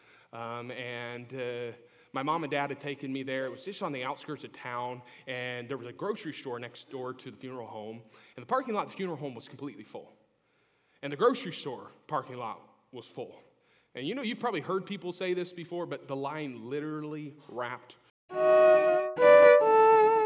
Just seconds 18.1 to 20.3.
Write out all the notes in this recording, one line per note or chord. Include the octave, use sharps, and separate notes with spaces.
F#4 D#5
B4 D5
A4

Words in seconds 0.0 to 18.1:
um, and uh, my mom and dad had taken me there. It was just on the outskirts of town, and there was a grocery store next door to the funeral home, and the parking lot of the funeral home was completely full. And the grocery store parking lot was full. And you know, you've probably heard people say this before, but the line literally wrapped